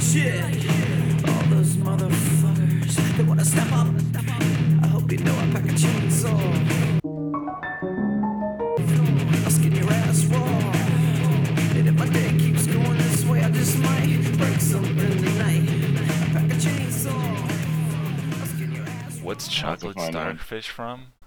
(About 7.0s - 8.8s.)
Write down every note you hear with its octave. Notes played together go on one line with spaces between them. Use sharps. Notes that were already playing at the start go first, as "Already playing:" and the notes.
D#3
D4
C#6
F#5
A6
F#3
C#2
A5
D#5
A#4